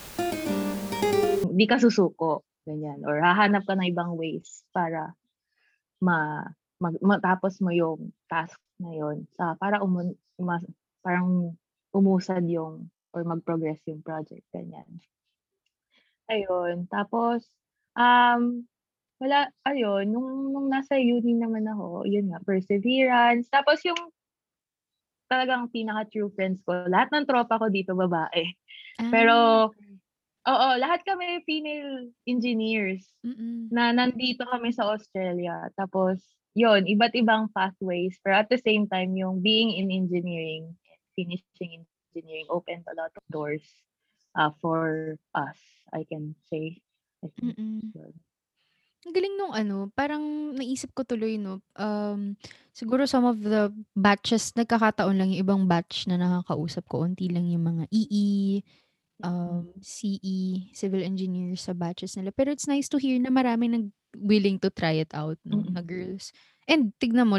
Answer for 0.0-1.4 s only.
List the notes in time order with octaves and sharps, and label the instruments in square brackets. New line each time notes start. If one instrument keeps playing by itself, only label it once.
[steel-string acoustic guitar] F4
D#4
G#2 G3 A#3 D4
A#4
G#4
G4
F4